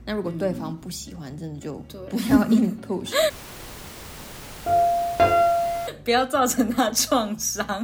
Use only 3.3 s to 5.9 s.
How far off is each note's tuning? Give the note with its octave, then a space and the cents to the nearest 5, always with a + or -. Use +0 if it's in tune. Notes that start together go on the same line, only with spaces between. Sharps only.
F5 -20
F5 -35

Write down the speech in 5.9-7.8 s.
不要造成他创伤。